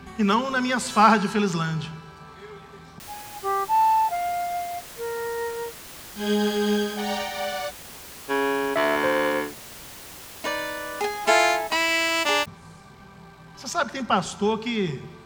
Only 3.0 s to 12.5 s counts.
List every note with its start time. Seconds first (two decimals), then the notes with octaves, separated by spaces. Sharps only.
3.08 G#5
3.42 G4
3.68 A5
4.10 F5
4.97 A#4
6.14 G#3 G#4 G6 G#6
6.94 D5 F#5 G5 A#5
7.29 D5 F#5
8.29 C#3
8.76 D2 E5
9.04 C5
10.44 D#4 B4 D5
11.01 G#4 G#5
11.27 E4 F4 A4 G#5
11.72 E4 B5
12.25 D4 G#4 A#5